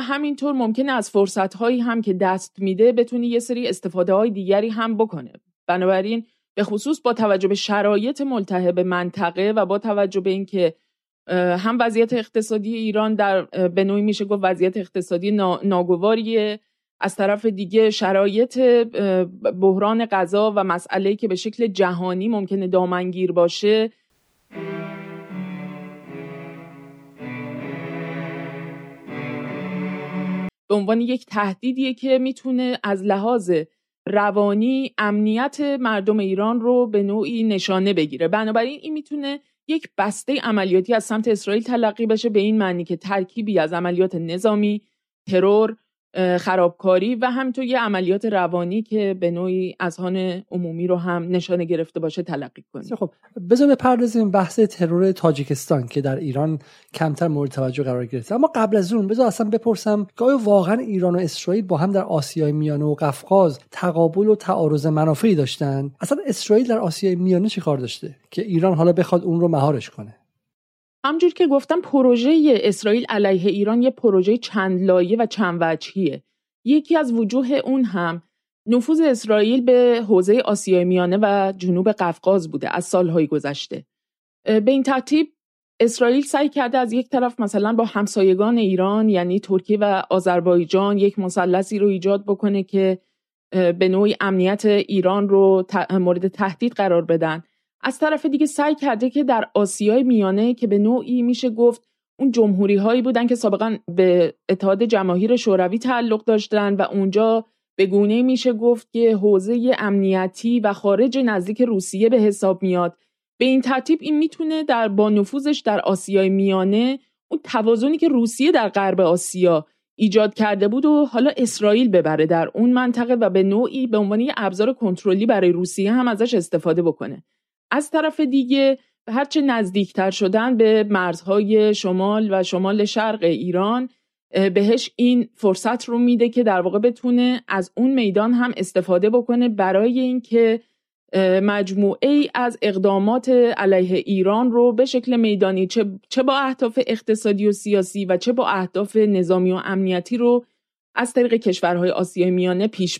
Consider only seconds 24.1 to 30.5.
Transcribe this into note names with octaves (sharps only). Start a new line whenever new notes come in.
E3 G3
D3 F#3
C#3 E3
B2 D3
C#3 E3
B2 D3
D3 F#3